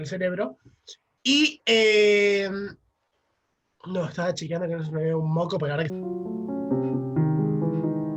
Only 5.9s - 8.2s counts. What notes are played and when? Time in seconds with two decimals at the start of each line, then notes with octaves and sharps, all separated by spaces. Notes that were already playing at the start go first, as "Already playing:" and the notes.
Already playing: F#3
6.03 F4
6.25 A3
6.48 C#4
6.71 C3
6.93 C3
7.16 D#3
7.39 G#3
7.62 E3
7.83 D#4